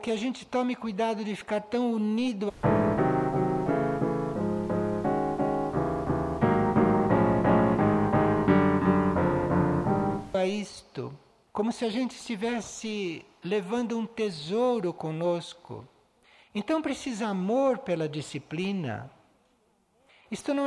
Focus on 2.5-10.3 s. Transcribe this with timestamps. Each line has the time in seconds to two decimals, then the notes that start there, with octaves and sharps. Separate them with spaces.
2.63 A#1 G#2 E3 A3
2.98 C3 D#3 F#3
3.32 C3 D#3 F#3
3.66 C#3 E3 A3
4.01 C#3 E3 A3
4.35 G#2 F3 G#3
4.69 G#2 F3 G#3
5.04 D#3 G#3 C#4 F#4
5.38 D#3 G#3 C#4 F#4
5.73 D#2 C#3 E3
6.07 D#2 C#3 E3
6.41 A1 G#2 D#3 F#3 A#3
6.76 A1 G#2 D#3 F#3 A#3
7.09 B1 A2 F3 G#3 C#4
7.44 B1 A2 F3 G#3 C#4
7.79 A1 G#2 D#3 G#3
8.13 A1 G#2 D#3 G#3
8.47 F#2 D3 G3
8.81 F#2 D3 G3
9.16 F#1 F2 D3 F3
9.50 F#1 F2 D3 F3
9.84 A#1 G#2 D#3 G3